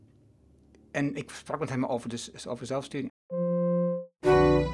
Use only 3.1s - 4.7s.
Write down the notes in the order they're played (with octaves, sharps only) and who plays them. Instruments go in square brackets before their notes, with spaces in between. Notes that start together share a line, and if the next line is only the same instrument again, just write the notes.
[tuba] F3 [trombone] C5
[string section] B1 F2 B4 [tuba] D3 [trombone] D4 [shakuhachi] F#4